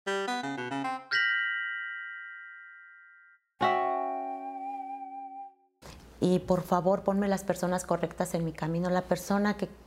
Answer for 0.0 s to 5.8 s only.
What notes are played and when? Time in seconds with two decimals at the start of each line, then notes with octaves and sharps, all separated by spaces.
0.07 G3
0.27 B3
0.43 C#3
0.57 B2
0.71 C#3
0.84 C4
1.11 F6 G6 A#6 B6 F7 F#7
3.61 C#4 F#4 E5 G5